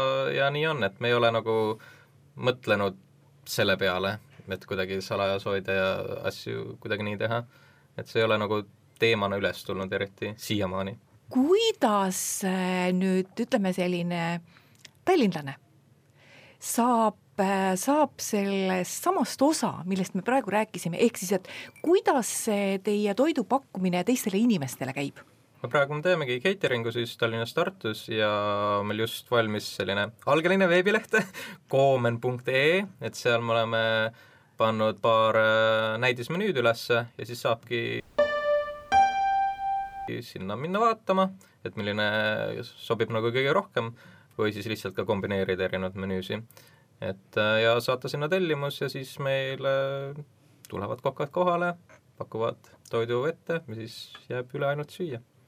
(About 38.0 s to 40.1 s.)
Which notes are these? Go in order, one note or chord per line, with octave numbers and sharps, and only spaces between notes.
D5
G5